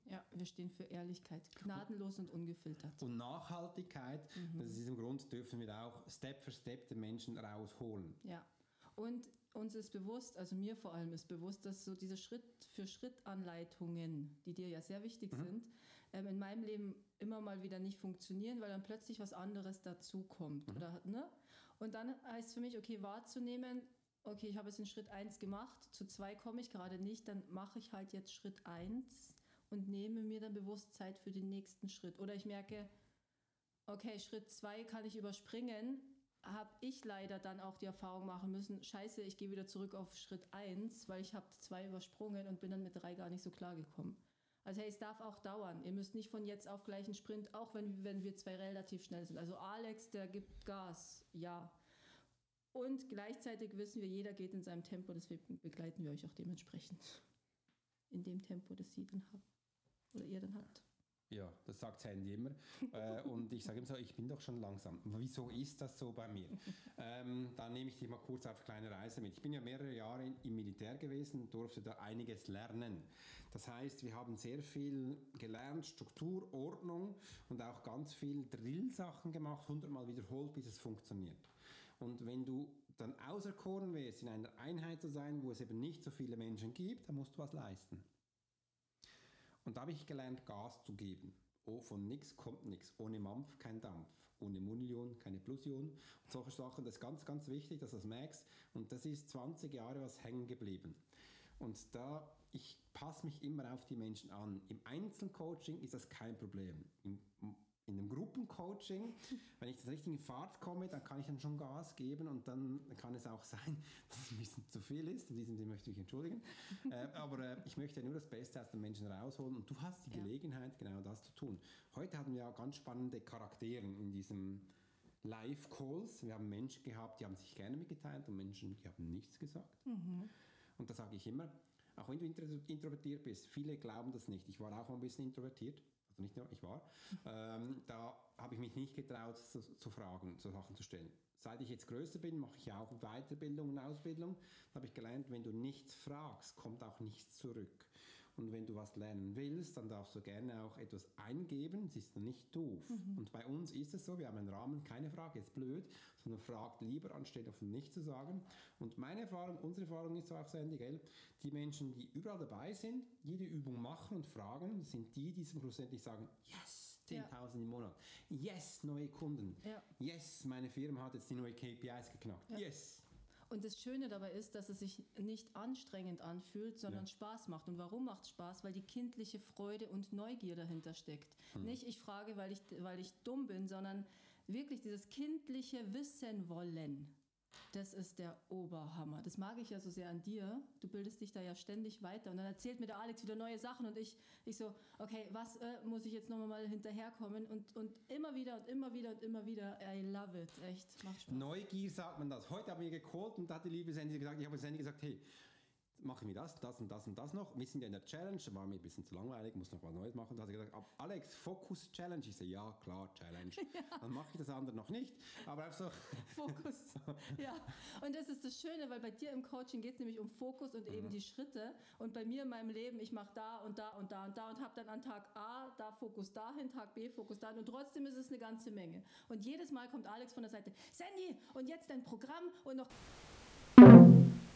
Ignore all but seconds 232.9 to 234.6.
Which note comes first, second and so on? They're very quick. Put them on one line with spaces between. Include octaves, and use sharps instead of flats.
B3 G3 C3 A#3 F3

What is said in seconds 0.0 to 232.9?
Ja, wir stehen für Ehrlichkeit. Gnadenlos und ungefiltert. Und Nachhaltigkeit, aus diesem Grund dürfen wir auch Step für Step den Menschen rausholen. Ja. Und uns ist bewusst, also mir vor allem ist bewusst, dass so diese Schritt-für-Schritt-Anleitungen, die dir ja sehr wichtig sind, ähm, in meinem Leben immer mal wieder nicht funktionieren, weil dann plötzlich was anderes dazukommt. Oder, ne? Und dann heißt es für mich, okay, wahrzunehmen, okay, ich habe jetzt den Schritt 1 gemacht, zu 2 komme ich gerade nicht, dann mache ich halt jetzt Schritt 1 und nehme mir dann bewusst Zeit für den nächsten Schritt. Oder ich merke, okay, Schritt 2 kann ich überspringen, habe ich leider dann auch die Erfahrung machen müssen, scheiße, ich gehe wieder zurück auf Schritt 1, weil ich habe zwei übersprungen und bin dann mit drei gar nicht so klar gekommen. Also hey, es darf auch dauern. Ihr müsst nicht von jetzt auf gleich einen Sprint, auch wenn, wenn wir zwei relativ schnell sind. Also Alex, der gibt Gas, ja. Und gleichzeitig wissen wir, jeder geht in seinem Tempo, deswegen begleiten wir euch auch dementsprechend. In dem Tempo, das sie dann haben. Oder ihr dann habt. Ja, das sagt Sandy immer. äh, und ich sage immer so, ich bin doch schon langsam. Wieso ist das so bei mir? ähm, dann nehme ich dich mal kurz auf eine kleine Reise mit. Ich bin ja mehrere Jahre im Militär gewesen, durfte da einiges lernen. Das heißt, wir haben sehr viel gelernt, Struktur, Ordnung und auch ganz viel Drill-Sachen gemacht, hundertmal wiederholt, bis es funktioniert. Und wenn du dann auserkoren wirst, in einer Einheit zu sein, wo es eben nicht so viele Menschen gibt, dann musst du was leisten. Und da habe ich gelernt, Gas zu geben. Oh, von nichts kommt nichts. Ohne Mampf kein Dampf. Ohne Munion keine Plusion. Und solche Sachen, das ist ganz, ganz wichtig, dass du das merkst. Und das ist 20 Jahre was hängen geblieben. Und da, ich passe mich immer auf die Menschen an. Im Einzelcoaching ist das kein Problem. Im, in einem Gruppencoaching, wenn ich das richtig in Fahrt komme, dann kann ich dann schon Gas geben und dann kann es auch sein, dass es ein bisschen zu viel ist. In diesem Sinne möchte ich mich entschuldigen. äh, aber äh, ich möchte nur das Beste aus den Menschen rausholen und du hast die Ja. Gelegenheit, genau das zu tun. Heute haben wir ja ganz spannende Charaktere in diesem Live-Calls. Wir haben Menschen gehabt, die haben sich gerne mitgeteilt und Menschen, die haben nichts gesagt. Und da sage ich immer, auch wenn du intro introvertiert bist, viele glauben das nicht. Ich war auch mal ein bisschen introvertiert, also nicht nur, ich war. Ähm, da habe ich mich nicht getraut, zu, zu fragen, zu Sachen zu stellen. Seit ich jetzt größer bin, mache ich auch Weiterbildung und Ausbildung. Da habe ich gelernt, wenn du nichts fragst, kommt auch nichts zurück. Und wenn du was lernen willst, dann darfst du gerne auch etwas eingeben. Es ist nicht doof. Mhm. Und bei uns ist es so, wir haben einen Rahmen, keine Frage, ist blöd, sondern fragt lieber, anstelle davon nicht zu sagen. Und meine Erfahrung, unsere Erfahrung ist auch, Sandy, gell? die Menschen, die überall dabei sind, jede Übung machen und fragen, sind die, die schlussendlich sagen, yes, 10.000 im Monat. Yes, neue Kunden. Ja. Yes, meine Firma hat jetzt die neue KPIs geknackt. Yes. Und das Schöne dabei ist, dass es sich nicht anstrengend anfühlt, sondern Ja. Spaß macht. Und warum macht es Spaß? Weil die kindliche Freude und Neugier dahinter steckt. Hm. Nicht ich frage, weil ich, weil ich dumm bin, sondern wirklich dieses kindliche Wissen wollen. Das ist der Oberhammer. Das mag ich ja so sehr an dir. Du bildest dich da ja ständig weiter. Und dann erzählt mir der Alex wieder neue Sachen und ich, ich so, okay, was äh, muss ich jetzt nochmal mal hinterherkommen? Und, und immer wieder und immer wieder und immer wieder. I love it. Echt, macht Spaß. Neugier sagt man das. Heute haben wir gecallt und da hat die liebe Sandy gesagt, ich habe Sandy gesagt, hey, machen wir das, das und das und das noch. Wir sind ja in der Challenge, da war mir ein bisschen zu langweilig, muss noch was Neues machen. Da hat sie gesagt, "Ab- Alex, Fokus Challenge. Ich so, ja klar, Challenge. Dann mache ich das andere noch nicht. Aber einfach so, Fokus. Ja, und das ist das Schöne, weil bei dir im Coaching geht es nämlich um Fokus und Mhm. eben die Schritte. Und bei mir in meinem Leben, ich mache da und da und da und da und habe dann an Tag A da Fokus dahin, Tag B Fokus dahin. Und trotzdem ist es eine ganze Menge. Und jedes Mal kommt Alex von der Seite, Sandy, und jetzt dein Programm und noch